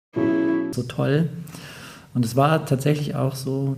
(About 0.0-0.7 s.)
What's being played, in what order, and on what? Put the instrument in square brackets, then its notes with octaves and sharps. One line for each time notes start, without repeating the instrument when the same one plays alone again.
[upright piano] B2 F#3 C#4 G#4 E5 [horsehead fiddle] E4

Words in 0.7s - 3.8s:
so toll. Und es war tatsächlich auch so